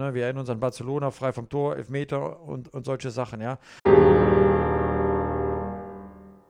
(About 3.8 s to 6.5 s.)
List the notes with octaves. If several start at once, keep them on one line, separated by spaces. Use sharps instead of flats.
D#1 G2 F#3 G4 G#4 A#5